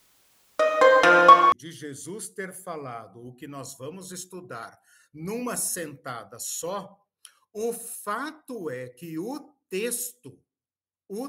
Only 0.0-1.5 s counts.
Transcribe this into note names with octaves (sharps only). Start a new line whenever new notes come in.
D#5
C5
F3
C#6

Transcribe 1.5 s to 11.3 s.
de Jesus ter falado o que nós vamos estudar numa sentada só, o fato é que o texto, o